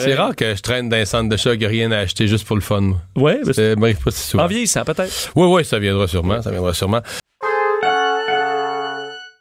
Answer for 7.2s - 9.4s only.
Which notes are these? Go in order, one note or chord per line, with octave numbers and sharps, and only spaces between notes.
G#4 A4 C5
C#4 F#5 F#6
C#3 F#5